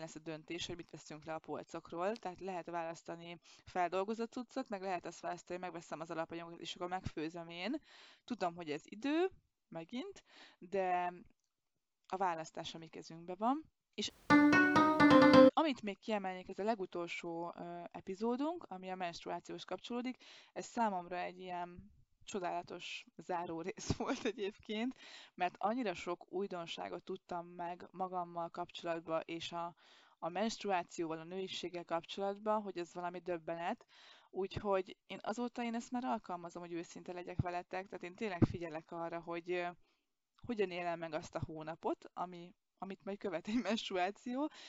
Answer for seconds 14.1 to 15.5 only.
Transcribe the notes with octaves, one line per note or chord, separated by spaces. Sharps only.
D4
F#4
D#4
D4
C4
D4
C4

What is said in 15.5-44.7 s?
amit még kiemelnék, ez a legutolsó uh, epizódunk, ami a menstruációs kapcsolódik, ez számomra egy ilyen csodálatos záró rész volt egyébként, mert annyira sok újdonságot tudtam meg magammal kapcsolatban, és a, a menstruációval, a nőiséggel kapcsolatban, hogy ez valami döbbenet. Úgyhogy én azóta én ezt már alkalmazom, hogy őszinte legyek veletek, tehát én tényleg figyelek arra, hogy hogyan élem meg azt a hónapot, ami amit majd követ egy menstruáció,